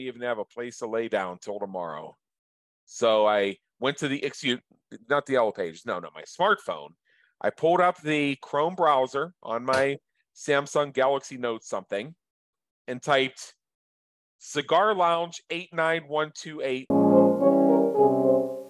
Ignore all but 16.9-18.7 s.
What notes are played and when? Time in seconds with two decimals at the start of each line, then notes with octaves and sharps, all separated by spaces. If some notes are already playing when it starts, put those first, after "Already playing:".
Already playing: A#2 F3 G#3 C#4
17.11 C5
17.39 E3 G3 C#4 C#5
17.67 A#4
17.95 C3 G3 C#4 G#4
18.23 C5